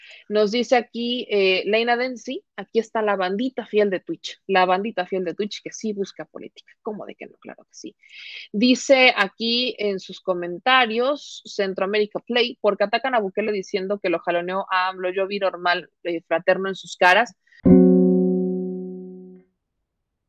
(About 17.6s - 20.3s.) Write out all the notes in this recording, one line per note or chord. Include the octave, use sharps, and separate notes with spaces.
F#3 C4